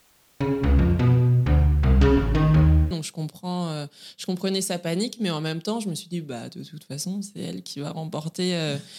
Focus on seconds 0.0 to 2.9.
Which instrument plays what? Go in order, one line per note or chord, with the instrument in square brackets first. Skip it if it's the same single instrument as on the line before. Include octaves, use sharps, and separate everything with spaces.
[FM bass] C#3
C#2
F2
B2
D2
C2
C#3
A1
D#3
D#2